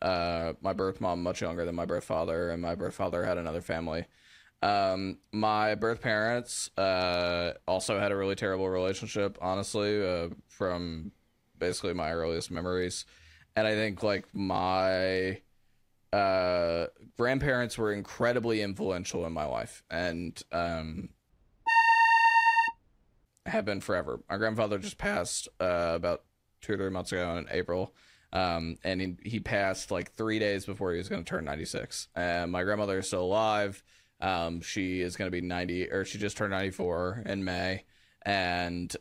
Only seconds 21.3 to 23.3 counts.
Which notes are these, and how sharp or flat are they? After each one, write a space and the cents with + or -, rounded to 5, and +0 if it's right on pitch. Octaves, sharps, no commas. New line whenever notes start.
A#5 -35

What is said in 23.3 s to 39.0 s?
have been forever. My grandfather just passed uh, about two or three months ago in April. Um, and he, he, passed like three days before he was going to turn 96. And my grandmother is still alive. Um, she is going to be 90, or she just turned 94 in May. And